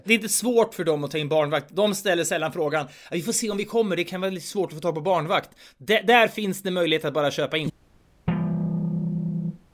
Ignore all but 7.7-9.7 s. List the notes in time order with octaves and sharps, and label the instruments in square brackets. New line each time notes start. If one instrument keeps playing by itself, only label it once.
[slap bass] E3 F3 G3 A#3